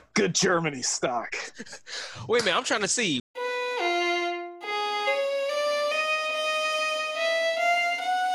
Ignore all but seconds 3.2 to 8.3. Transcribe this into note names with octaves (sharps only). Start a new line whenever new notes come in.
B4
F4
G#4
C#5
D5
D#5
D#5
E5
F5
F#5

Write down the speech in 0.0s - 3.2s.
Good Germany stock. Wait a minute, I'm trying to see.